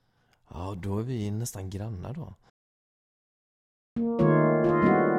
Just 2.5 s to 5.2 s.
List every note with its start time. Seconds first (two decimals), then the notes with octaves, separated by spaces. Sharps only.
3.96 A#3
4.19 D#3 G#3 A3 F4 C#5
4.64 F4 A4 D#5
4.82 G3 G#3 B3 C#4 E4 F#4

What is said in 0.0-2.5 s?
Ja, då är vi nästan grannar då,